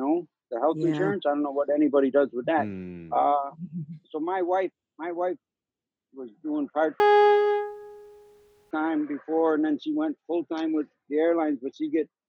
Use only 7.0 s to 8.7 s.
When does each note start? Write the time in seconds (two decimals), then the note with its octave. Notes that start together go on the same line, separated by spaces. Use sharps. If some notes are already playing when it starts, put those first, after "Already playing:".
Already playing: G#4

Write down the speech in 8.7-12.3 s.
time before, and then she went full time with the airlines, but she get